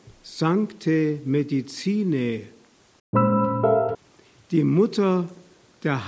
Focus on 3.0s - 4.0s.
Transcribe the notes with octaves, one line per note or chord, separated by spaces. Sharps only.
A#2 G#3 C#4 C5 B5 E6
G4 A4 A#4 E5 F5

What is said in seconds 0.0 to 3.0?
Sancte Medicinae,